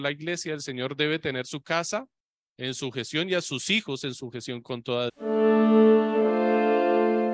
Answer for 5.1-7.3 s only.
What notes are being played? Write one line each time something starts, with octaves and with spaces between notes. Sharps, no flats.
A3 D4 A4
A3 D4 F4 A4 C5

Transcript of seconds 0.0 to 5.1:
la iglesia del Señor debe tener su casa en sujeción y a sus hijos en sujeción con toda